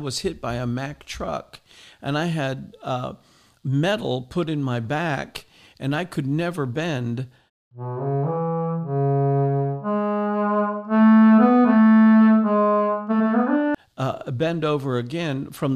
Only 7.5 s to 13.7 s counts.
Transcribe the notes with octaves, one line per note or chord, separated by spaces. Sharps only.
B2
C#3
E3
C#3
G#3
A3
B3
A3
G#3
A3
A3
B3
D4